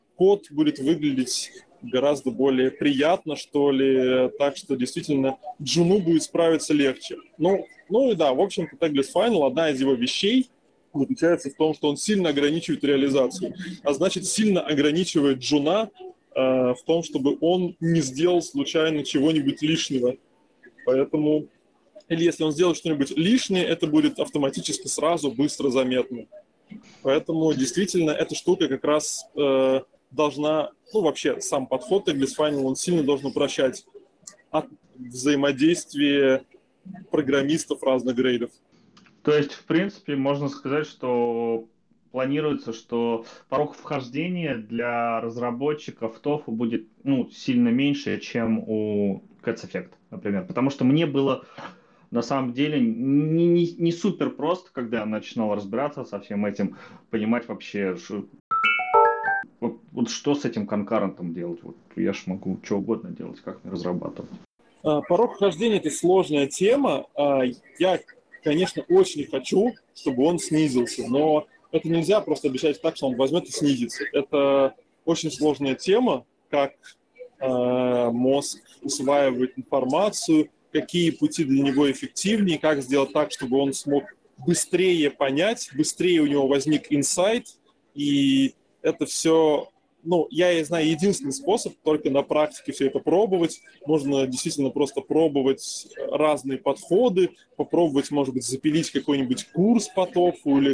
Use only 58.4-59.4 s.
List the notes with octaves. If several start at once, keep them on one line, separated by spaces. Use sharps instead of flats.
E6
F6 C#7 D7 E7 F#7
F#5
G#4 A#4 D5 A5 A#5 E6
G#6
G5 G6 A6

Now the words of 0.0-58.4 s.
код будет выглядеть гораздо более приятно, что ли, так что действительно джуну будет справиться легче. Ну, ну и да, в общем-то, Tagless Final, одна из его вещей заключается в том, что он сильно ограничивает реализацию, а значит, сильно ограничивает джуна э, в том, чтобы он не сделал случайно чего-нибудь лишнего. Поэтому, или если он сделает что-нибудь лишнее, это будет автоматически сразу быстро заметно. Поэтому действительно эта штука как раз э, должна, ну вообще сам подход English Final, он сильно должен упрощать от взаимодействия программистов разных грейдов. То есть, в принципе, можно сказать, что планируется, что порог вхождения для разработчиков TOFU будет ну, сильно меньше, чем у Cats Effect, например. Потому что мне было на самом деле не, не, не супер просто, когда я начинал разбираться со всем этим, понимать вообще, что,